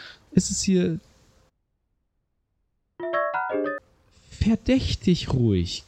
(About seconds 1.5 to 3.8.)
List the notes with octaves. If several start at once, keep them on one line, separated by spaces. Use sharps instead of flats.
F4 E5
D5 E5 C#6 E6 G#6 A#6
F#5 A#5 B5 F6 F#6
D4 G4 G#4 C5 D#5
C#5 D#6 A6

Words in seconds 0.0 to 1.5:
ist es hier